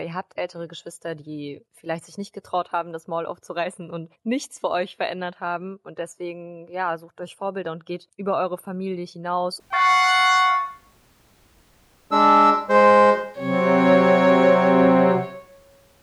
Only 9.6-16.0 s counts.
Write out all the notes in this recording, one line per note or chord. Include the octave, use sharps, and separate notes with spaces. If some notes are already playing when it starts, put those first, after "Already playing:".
F5 F#5 C#6 A6
G#3 D4 E6
G#3 C5
C3 F#3 C4 C#5